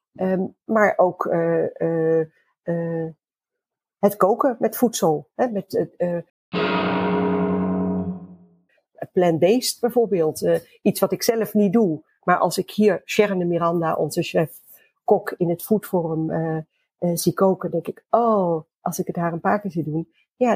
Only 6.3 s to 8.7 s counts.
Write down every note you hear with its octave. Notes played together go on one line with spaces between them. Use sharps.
F#2 F3 D#4 G#4 A#4 C5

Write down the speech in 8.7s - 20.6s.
plant-based bijvoorbeeld. iets wat ik zelf niet doe, maar als ik hier Sharon de Miranda, onze chef-kok in het Foodforum, zie koken, denk ik, oh, als ik het haar een paar keer zie doen, ja,